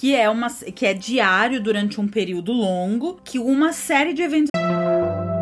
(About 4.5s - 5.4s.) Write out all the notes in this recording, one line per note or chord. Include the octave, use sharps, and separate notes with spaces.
F3 E5
F3
F3
G2